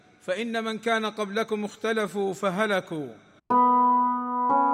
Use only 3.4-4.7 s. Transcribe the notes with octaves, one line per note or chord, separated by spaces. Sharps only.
B3
C#4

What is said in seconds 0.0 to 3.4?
فإن من كان قبلكم اختلفوا فهلكوا.